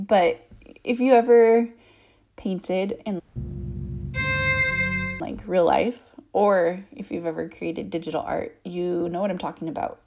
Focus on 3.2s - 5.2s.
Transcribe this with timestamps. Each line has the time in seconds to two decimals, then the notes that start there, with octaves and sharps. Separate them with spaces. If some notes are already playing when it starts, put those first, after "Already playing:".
3.36 F#1 C2 A#2
4.16 D2 G2 C#3 C5
4.67 G1 F#3